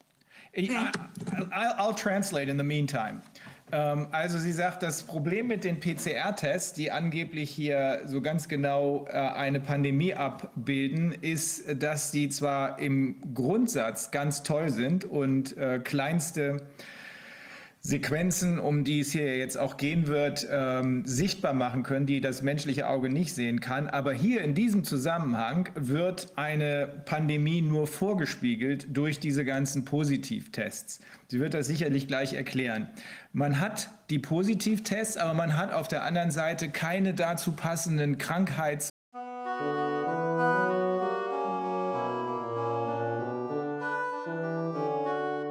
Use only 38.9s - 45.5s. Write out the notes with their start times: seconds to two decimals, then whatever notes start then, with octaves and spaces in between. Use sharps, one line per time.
39.14 B3
39.45 F#4
39.60 D3
39.76 B3
40.07 E3 B4
40.38 B3
40.54 F#3
40.69 F#4
41.01 G3 A#3
41.31 C#4
41.47 F#3
41.63 A#3
41.93 B2 E4
42.25 A#3
42.40 A#2
42.56 C#4
42.87 A#2 D4
43.18 B2 G4
43.49 D3 D4
43.80 B4
44.12 D4
44.27 E3
44.42 G4
44.74 D3 C#4
45.05 F#4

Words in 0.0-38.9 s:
Ich, I- I'll, I'll translate in the meantime. Ähm, also sie sagt, das Problem mit den PCR-Tests, die angeblich hier so ganz genau äh, eine Pandemie abbilden, ist, dass die zwar im Grundsatz ganz toll sind und äh, kleinste Sequenzen, um die es hier jetzt auch gehen wird, ähm, sichtbar machen können, die das menschliche Auge nicht sehen kann. Aber hier in diesem Zusammenhang wird eine Pandemie nur vorgespiegelt durch diese ganzen Positivtests. Sie wird das sicherlich gleich erklären. Man hat die Positivtests, aber man hat auf der anderen Seite keine dazu passenden Krankheits-